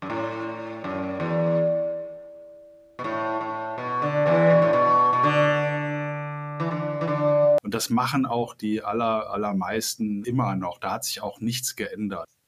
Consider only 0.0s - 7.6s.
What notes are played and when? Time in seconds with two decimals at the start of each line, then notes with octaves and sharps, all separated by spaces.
0.02 F#2
0.10 A2
0.84 F#2
1.20 E2
2.99 B2
3.04 A2
3.41 A2
3.78 B2
4.02 D3
4.26 E2 E3
4.50 B2
4.62 A2
4.73 B2
5.13 B2
5.23 D3
6.60 E3
6.71 D3
7.01 E3
7.08 D3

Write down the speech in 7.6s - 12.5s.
Und das machen auch die aller, allermeisten immer noch. Da hat sich auch nichts geändert.